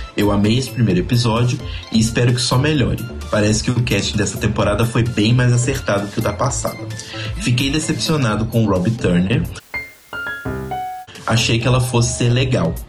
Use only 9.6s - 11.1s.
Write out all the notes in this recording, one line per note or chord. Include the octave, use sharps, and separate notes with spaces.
C7
F6
G#6
C2
F#5